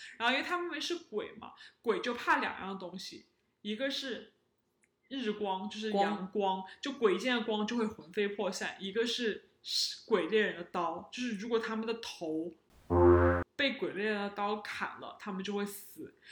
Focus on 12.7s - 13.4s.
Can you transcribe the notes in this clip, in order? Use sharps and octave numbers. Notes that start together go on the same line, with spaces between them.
F2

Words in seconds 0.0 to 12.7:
然后因为他妹妹是鬼嘛，鬼就怕两样东西，一个是日光，就是阳光，就鬼见的光就会魂飞魄散；一个是鬼猎人的刀，就是如果他们的头。